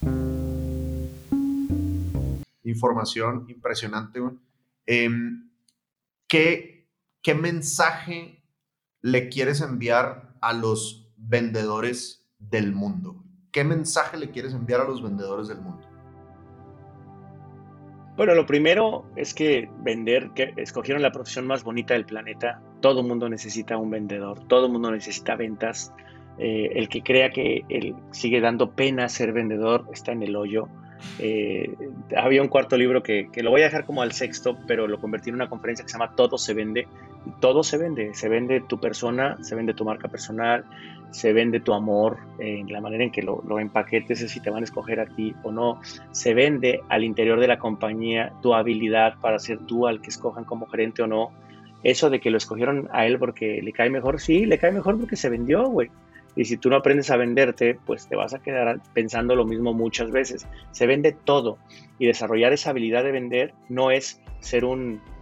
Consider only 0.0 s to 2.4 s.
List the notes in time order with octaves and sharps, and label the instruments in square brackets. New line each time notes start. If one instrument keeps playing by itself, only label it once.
[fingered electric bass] D#2 C3
C#4
F2 D4
C2